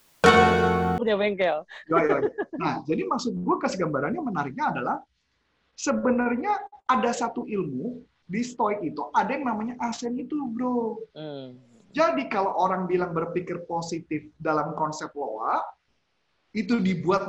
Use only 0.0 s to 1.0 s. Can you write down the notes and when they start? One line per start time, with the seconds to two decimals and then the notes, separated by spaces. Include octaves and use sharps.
0.24 F2 A3 F#4 A#4 F#5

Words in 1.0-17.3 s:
punya bengkel. Iya, iya. Nah, jadi maksud gua kasih gambarannya menariknya adalah, sebenarnya ada satu ilmu, di stoik itu ada yang namanya asen itu, bro. Hmm. Jadi kalau orang bilang berpikir positif dalam konsep loa, itu dibuat